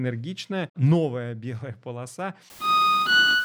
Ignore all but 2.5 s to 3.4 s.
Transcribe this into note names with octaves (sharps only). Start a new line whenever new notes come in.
D#6
F#6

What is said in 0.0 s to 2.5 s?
энергичная, новая белая полоса,